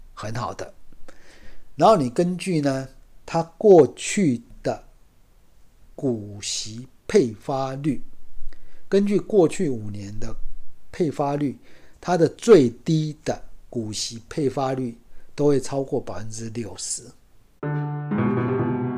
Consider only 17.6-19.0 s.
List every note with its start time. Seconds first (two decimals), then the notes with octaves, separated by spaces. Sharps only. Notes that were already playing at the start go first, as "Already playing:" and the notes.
17.63 D3
18.11 G#2
18.18 B2
18.27 C3
18.37 B2
18.48 C3
18.59 B2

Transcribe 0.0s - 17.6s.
很好的，然后你根据呢它过去的股息配发率。根据过去五年的配发率，它的最低的股息配发率都会超过百分之六十，